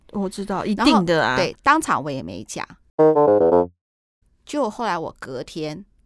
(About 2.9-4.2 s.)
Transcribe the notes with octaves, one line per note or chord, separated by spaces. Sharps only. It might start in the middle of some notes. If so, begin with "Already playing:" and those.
D#3
D3
G#2
E2
F2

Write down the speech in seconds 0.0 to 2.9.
我知道，一定的啊。对，当场我也没讲。